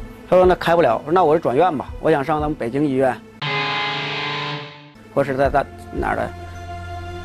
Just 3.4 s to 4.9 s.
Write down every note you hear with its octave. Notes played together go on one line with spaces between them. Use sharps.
D3 G#4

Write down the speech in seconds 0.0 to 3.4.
他说那开不了，我说那我就转院吧，我想上咱们北京医院，